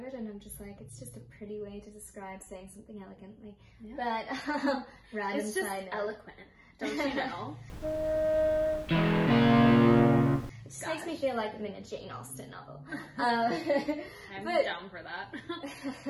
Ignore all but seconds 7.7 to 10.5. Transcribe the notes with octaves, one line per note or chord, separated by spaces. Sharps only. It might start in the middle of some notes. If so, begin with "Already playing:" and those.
D#4
E3 G#3
A#2 C#3 F4